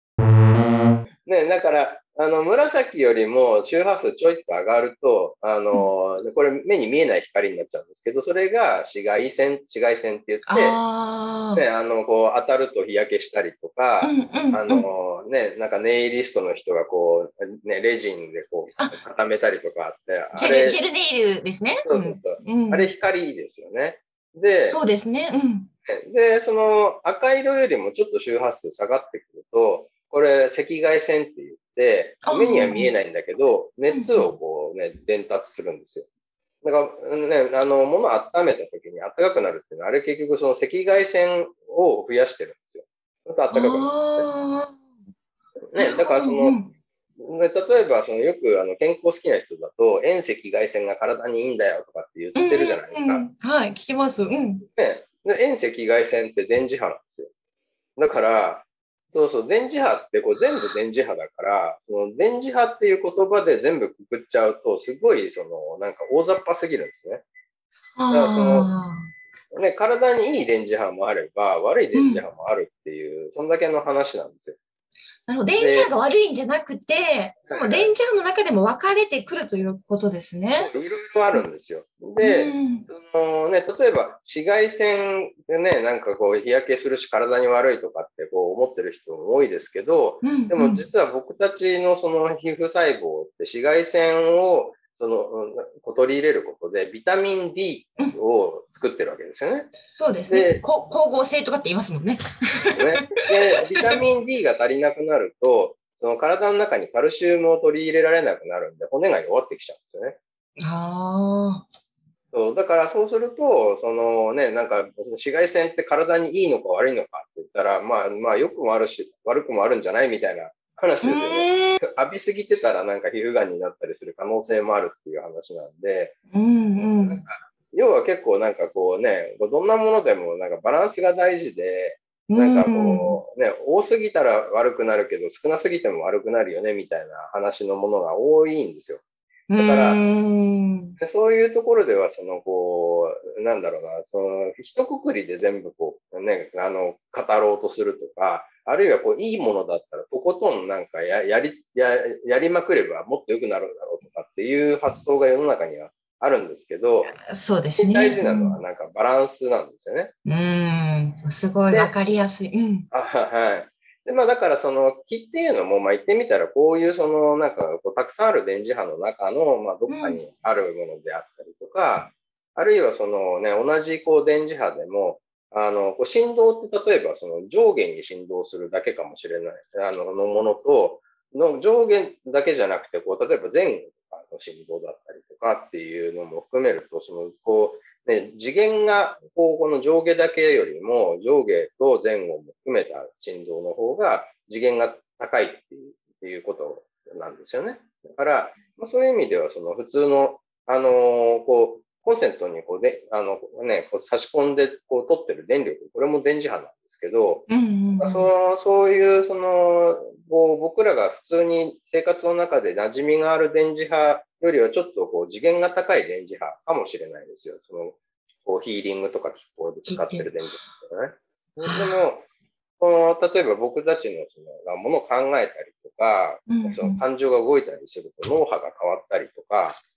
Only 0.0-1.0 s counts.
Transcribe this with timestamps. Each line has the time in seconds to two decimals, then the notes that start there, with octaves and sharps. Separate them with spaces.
0.18 A2
0.54 A#2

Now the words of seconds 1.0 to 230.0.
ね、だから、あの、紫よりも周波数ちょいっと上がると、あの、うん、これ目に見えない光になっちゃうんですけど、それが紫外線、紫外線って言って、あね、あの、こう当たると日焼けしたりとか、うんうん、あの、ね、なんかネイリストの人がこう、ね、レジンでこう固めたりとかあって、ジェル、ジェルネイルですね。そうそうそう。うん、あれ光ですよね。で、そうですね。うん。で、その赤色よりもちょっと周波数下がってくると、これ赤外線って言って、目には見えないんだけど、熱をこうね、伝達するんですよ。だからね、あの、物を温めた時に暖かくなるっていうのは、あれ結局その赤外線を増やしてるんですよ。また暖かくなる、ね。ね、だからその、例えば、そのよくあの健康好きな人だと、遠赤外線が体にいいんだよとかって言ってるじゃないですか。うんうん、はい、聞きます。うん。ね、で遠赤外線って電磁波なんですよ。だから、そうそう、電磁波ってこう全部電磁波だから、その電磁波っていう言葉で全部くくっちゃうと、すごいその、なんか大雑把すぎるんですね。だからその、ね、体にいい電磁波もあれば、悪い電磁波もあるっていう、うん、そんだけの話なんですよ。なるほど。電磁波が悪いんじゃなくて、その電磁波の中でも分かれてくるということですね。いろいろあるんですよ。で、うん、そのね、例えば紫外線でね、なんかこう日焼けするし体に悪いとかってこう思ってる人も多いですけど、うんうん、でも実は僕たちのその皮膚細胞って紫外線をその、取り入れることで、ビタミン D を作ってるわけですよね。そうですね。光合成とかって言いますもんね。ねで、ビタミン D が足りなくなると、その体の中にカルシウムを取り入れられなくなるんで、骨が弱ってきちゃうんですよね。ああ。そう、だからそうすると、そのね、なんか、紫外線って体にいいのか悪いのかって言ったら、まあ、まあ、良くもあるし、悪くもあるんじゃないみたいな話ですよね。浴びすぎてたらなんか皮膚がんになったりする可能性もあるっていう話なんで、うんうん、要は結構なんかこうね、どんなものでもなんかバランスが大事で、なんかこうね、多すぎたら悪くなるけど少なすぎても悪くなるよねみたいな話のものが多いんですよ。だから、そういうところでは、その、こう、なんだろうな、その、一括りで全部こう、ね、あの、語ろうとするとか、あるいはこう、いいものだったら、とことんなんかや、やり、や、やりまくればもっと良くなるんだろうとかっていう発想が世の中にはあるんですけど、そうですね。大事なのはなんかバランスなんですよね。うん、すごいわかりやすい。うん。あはい。で、まあだからその木っていうのも、まあ言ってみたらこういうそのなんかこうたくさんある電磁波の中の、まあどっかにあるものであったりとか、うん、あるいはそのね、同じこう電磁波でも、あの、こう振動って例えばその上下に振動するだけかもしれないですね、あの、のものと、の上下だけじゃなくて、こう、例えば前後とかの振動だったりとかっていうのも含めると、その、こう、ね、次元が、こう、この上下だけよりも、上下と前後も含めた振動の方が、次元が高いっていうっていうことなんですよね。だから、まあ、そういう意味では、その普通の、あのー、こう、コンセントにこうで、あのね、こう差し込んでこう取ってる電力、これも電磁波なんですけど、うんうん、そうそういうその、こう僕らが普通に生活の中で馴染みがある電磁波よりはちょっとこう次元が高い電磁波かもしれないですよ。その、こうヒーリングとか気候で使ってる電磁波とかね。でも、この、例えば僕たちのその、ものを考えたりとか、うんうん、その感情が動いたりすると脳波が変わったりとか、